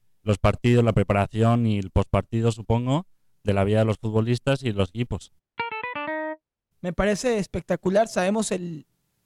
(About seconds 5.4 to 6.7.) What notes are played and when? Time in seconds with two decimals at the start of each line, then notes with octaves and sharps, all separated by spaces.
5.60 A#4
5.72 A4
5.83 B4
5.95 D4
6.07 D#4